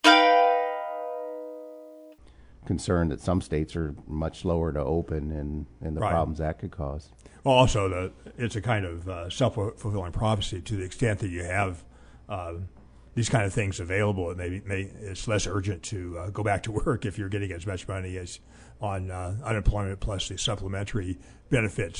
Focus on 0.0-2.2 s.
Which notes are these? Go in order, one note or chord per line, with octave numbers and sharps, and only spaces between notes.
D#4 B4 F5 G5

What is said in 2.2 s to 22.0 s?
concerned that some states are much slower to open and, and the Right. problems that could cause. Well, also, the, it's a kind of uh, self fulfilling prophecy to the extent that you have uh, these kind of things available. It may, may it's less urgent to uh, go back to work if you're getting as much money as on uh, unemployment plus the supplementary benefits.